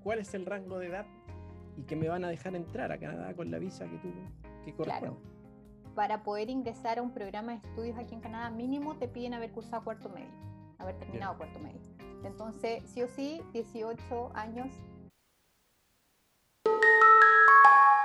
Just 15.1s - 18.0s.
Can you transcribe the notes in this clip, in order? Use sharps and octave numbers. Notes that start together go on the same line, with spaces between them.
A4
A#6
E6
G#6
C#6
G#5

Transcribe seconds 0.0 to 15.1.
¿Cuál es el rango de edad y que me van a dejar entrar a Canadá con la visa que tú que corresponde? Claro para poder ingresar a un programa de estudios aquí en Canadá, mínimo te piden haber cursado cuarto medio, haber terminado cuarto medio. Entonces, sí o sí, 18 años